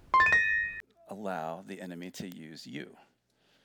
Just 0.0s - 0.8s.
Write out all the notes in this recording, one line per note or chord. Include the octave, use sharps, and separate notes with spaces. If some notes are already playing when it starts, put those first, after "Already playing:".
C6
A6
D#7
A#6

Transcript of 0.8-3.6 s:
allow the enemy to use you.